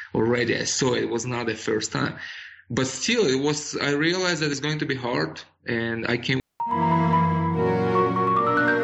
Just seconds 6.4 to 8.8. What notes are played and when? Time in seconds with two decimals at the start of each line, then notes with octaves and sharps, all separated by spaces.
6.60 A#5
6.70 F#2 E3 A#3 E4 B5
6.82 A#5
6.91 B5
7.13 B5
7.54 A#2 F#3 C#4 F#4 A#4
7.95 C#6
8.16 C#6
8.27 C#6
8.36 B2 A#3 D4 A#4 D6
8.47 E6
8.57 F#6
8.68 G6